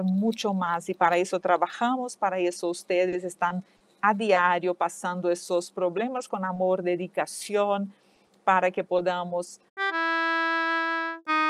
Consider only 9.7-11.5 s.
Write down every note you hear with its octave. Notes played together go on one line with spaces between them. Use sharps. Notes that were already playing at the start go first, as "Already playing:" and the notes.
G4
E4
D#4